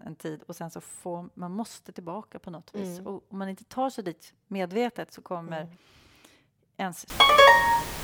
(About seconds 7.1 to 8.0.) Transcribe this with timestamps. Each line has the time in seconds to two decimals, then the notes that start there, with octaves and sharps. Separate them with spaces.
7.20 C#6
7.29 D5
7.38 C#5
7.47 A#5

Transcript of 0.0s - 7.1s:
en, tid och sen så får man måste tillbaka på något vis. Mm. Och om man inte tar sig dit medvetet så kommer mm. ens